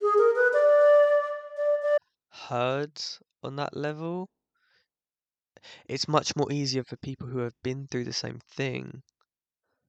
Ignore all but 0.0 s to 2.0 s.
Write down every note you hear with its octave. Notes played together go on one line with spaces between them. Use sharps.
G#4
A#4
B4
D5
D5
D5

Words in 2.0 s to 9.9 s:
heard on that level. It's much more easier for people who have been through the same thing